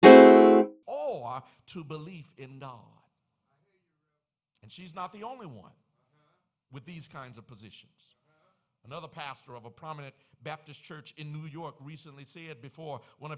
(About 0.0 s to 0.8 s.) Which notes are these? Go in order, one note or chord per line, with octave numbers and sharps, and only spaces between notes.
A3 C4 E4 F#4 G#4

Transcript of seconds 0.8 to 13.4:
or to belief in God. And she's not the only one with these kinds of positions. Another pastor of a prominent Baptist church in New York recently said before one of